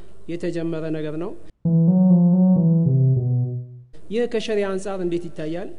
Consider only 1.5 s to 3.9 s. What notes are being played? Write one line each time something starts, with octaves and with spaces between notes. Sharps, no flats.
E3
F#3
F3
F#3
E3
C3
B2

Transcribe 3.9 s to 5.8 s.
ይህ ከሸሪያ አንጻር እንዴት ይታያል?